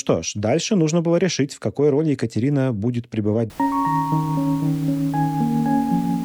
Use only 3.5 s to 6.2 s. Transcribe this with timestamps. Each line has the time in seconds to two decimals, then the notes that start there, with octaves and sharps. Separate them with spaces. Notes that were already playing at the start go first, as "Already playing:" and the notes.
3.60 C#4 A#5
3.72 C#6
3.85 D#3 A#5
4.12 D#3
4.37 C#4
4.62 D#3
4.88 C#4
5.14 D#3 G#5
5.40 A#3
5.66 C#4 G#5
5.91 F3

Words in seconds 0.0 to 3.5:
что ж, дальше нужно было решить, в какой роли Екатерина будет пребывать